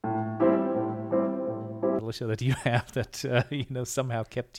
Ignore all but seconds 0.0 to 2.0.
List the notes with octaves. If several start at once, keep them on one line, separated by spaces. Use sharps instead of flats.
A2
G3 C4 E4 G4
A2
G3 C4 E4 G4
A2
G3 C4 E4 G4